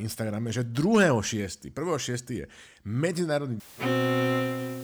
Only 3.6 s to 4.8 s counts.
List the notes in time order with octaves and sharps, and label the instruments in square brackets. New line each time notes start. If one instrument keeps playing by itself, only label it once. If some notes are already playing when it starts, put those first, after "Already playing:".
[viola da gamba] B2 C4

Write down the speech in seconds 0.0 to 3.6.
Instagrame, že 2.6. 1.6. je Medzinárodný